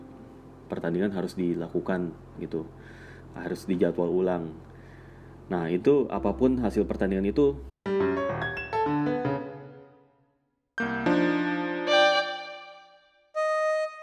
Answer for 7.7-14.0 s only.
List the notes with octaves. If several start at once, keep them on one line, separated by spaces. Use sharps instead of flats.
G3
F#2
C#5
D#1
G#6
E7
A4
D3
B3
C#3
C2 A#3 G6
F3 D4 D#4
D5 G5
D#5